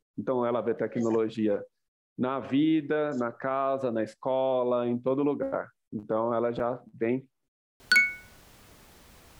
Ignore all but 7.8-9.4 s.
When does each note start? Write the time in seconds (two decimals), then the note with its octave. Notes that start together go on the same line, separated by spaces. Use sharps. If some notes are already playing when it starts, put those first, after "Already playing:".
7.92 F#6 C#7